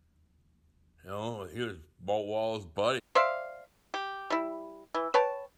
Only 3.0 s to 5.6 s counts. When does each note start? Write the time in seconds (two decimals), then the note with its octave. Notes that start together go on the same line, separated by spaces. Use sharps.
3.15 C5 D5 E5 F5
3.94 G4
4.30 G3 E4
4.94 E3
5.14 B4 C#5 G5 A5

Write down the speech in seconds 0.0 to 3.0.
you know, he was Bo Wall's buddy.